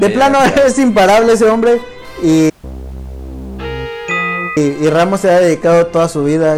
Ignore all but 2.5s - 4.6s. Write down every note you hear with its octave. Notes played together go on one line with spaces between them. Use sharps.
C2
G#4 A#4
F3 D#6 B6 D#7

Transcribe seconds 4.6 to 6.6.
y Ramos se ha dedicado toda su vida.